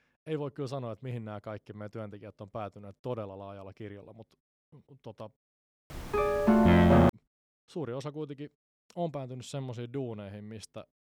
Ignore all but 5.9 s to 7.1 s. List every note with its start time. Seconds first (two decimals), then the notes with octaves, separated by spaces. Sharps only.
6.13 G#4 D5
6.47 A3 F4 F#4
6.65 F2
6.89 E2 A#2 C#3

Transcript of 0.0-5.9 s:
Ei voi kyllä sanoa, että mihin nämä kaikki meidän työntekijät on päätyneet todella laajalla kirjalla, mutta tota,